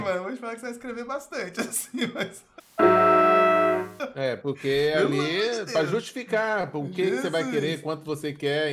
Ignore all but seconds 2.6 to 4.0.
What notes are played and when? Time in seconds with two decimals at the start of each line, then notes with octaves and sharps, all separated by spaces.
2.79 G#2 F#3 E5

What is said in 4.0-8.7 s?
É, porque Pelo ali para justificar o que, que você vai querer, quanto você quer,